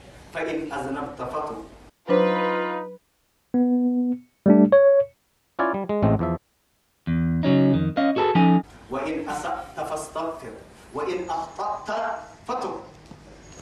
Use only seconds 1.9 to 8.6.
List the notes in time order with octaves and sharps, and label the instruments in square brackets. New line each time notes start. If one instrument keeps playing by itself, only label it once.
[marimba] F#3 D4 C5 [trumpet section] D#4 F4 [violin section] B4
[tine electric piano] B3
G3 A3 D4
C#5
[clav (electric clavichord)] C#4 E4 F4 C#5 D5 G#5
G3
G#3
A1 A2 G#3 A3 C4
E2 F3 E5
[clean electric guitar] E2
C#3 F#3 C#4 D#4
F2 D#3
C#4 D#5 F5
F#4 G#4 A4 B4 A5
F3 C#4 D#4 A4 G#5